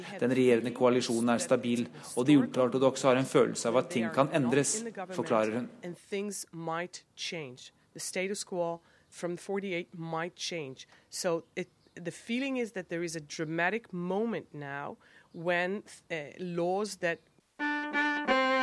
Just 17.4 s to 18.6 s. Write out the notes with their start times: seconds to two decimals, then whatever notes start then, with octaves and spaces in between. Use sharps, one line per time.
17.59 D4
17.93 D4
18.27 C4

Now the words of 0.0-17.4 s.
Den regjerende koalisjonen er stabil, og de ultraortodokse har en følelse av at ting kan endres, forklarer hun. from 48 might change so it the feeling is that there is a dramatic moment now when uh, laws that